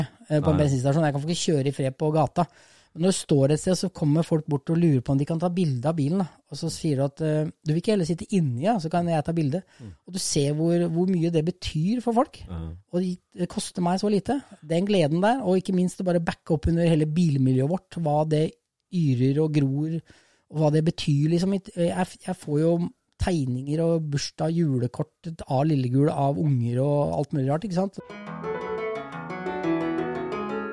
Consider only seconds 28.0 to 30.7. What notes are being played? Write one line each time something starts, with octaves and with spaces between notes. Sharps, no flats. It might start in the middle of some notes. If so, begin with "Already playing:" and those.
Already playing: B4
G#3
E2
F#3 A4
B4
F#3 A4
A3
C#3
E2
F#3
D4 F#4
E3 E4
B3 E4
E2 F#4
C#3 F#4
G#3 G#4
C#4 A4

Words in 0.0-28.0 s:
eh, på en bensinstasjon, jeg kan ikke kjøre i fred på gata. Når du står et sted, så kommer folk bort og lurer på om de kan ta bilde av bilen. Da. Og så sier du at eh, du vil ikke heller sitte inni, ja, så kan jeg ta bilde. Og du ser hvor, hvor mye det betyr for folk. Og det, det koster meg så lite. Den gleden der, og ikke minst å bare backe opp under hele bilmiljøet vårt, hva det yrer og gror, og hva det betyr, liksom. Jeg, jeg får jo tegninger og bursdag, julekort av Lillegul av unger og alt mulig rart. ikke sant?